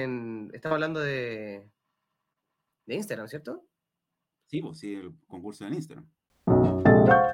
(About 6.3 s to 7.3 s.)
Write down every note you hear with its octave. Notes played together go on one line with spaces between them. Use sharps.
B1 F#2
F#2
A#1 C3 G#3 A4 D#5 A6
C5 F5 F#5 C#6 G6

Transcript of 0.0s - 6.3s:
en- estamos hablando de. De Instagram, ¿cierto? Sí, pues sí, el concurso en Instagram.